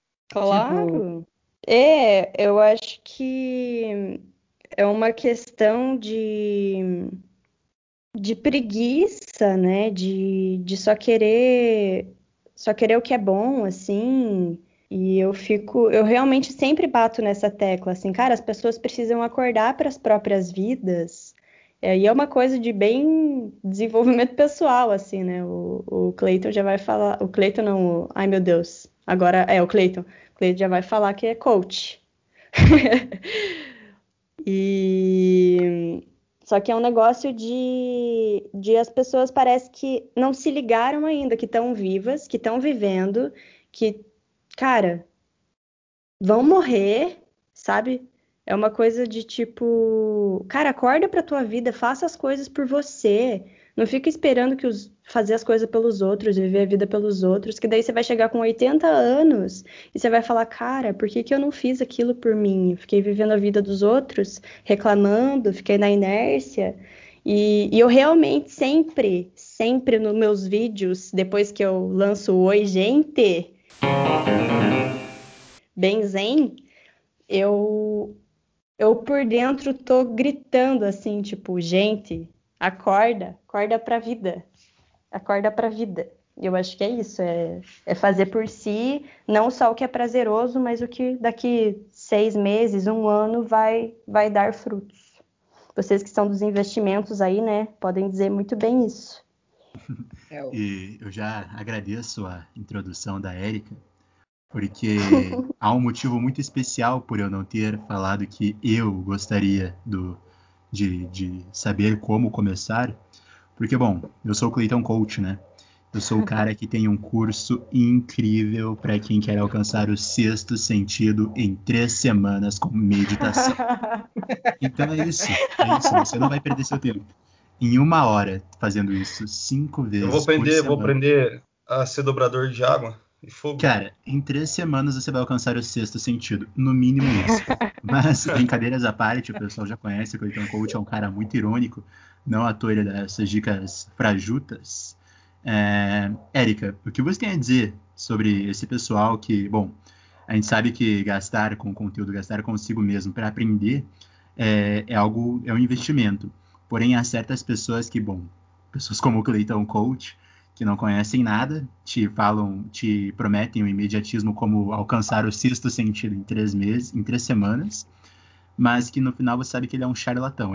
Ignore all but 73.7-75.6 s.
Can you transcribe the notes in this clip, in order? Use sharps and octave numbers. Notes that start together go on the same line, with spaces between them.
C#3 F3
C3 D#3
G#2 C3
A#2
A#2 C#3
G#2 C3
C3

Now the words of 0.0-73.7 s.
Claro. Tipo... É, eu acho que é uma questão de, de preguiça, né? De, de só querer só querer o que é bom, assim. E eu fico, eu realmente sempre bato nessa tecla, assim, cara, as pessoas precisam acordar para as próprias vidas. É, e é uma coisa de bem desenvolvimento pessoal, assim, né? O, o Cleiton já vai falar, o Cleiton não, ai meu Deus, agora é o Cleiton. O Cleiton já vai falar que é coach. e só que é um negócio de, de as pessoas parece que não se ligaram ainda, que estão vivas, que estão vivendo, que cara, vão morrer, sabe? É uma coisa de tipo, cara, acorda pra tua vida, faça as coisas por você. Não fica esperando que os fazer as coisas pelos outros, viver a vida pelos outros, que daí você vai chegar com 80 anos e você vai falar, cara, por que, que eu não fiz aquilo por mim? fiquei vivendo a vida dos outros, reclamando, fiquei na inércia. E, e, eu realmente sempre, sempre nos meus vídeos, depois que eu lanço Oi, gente,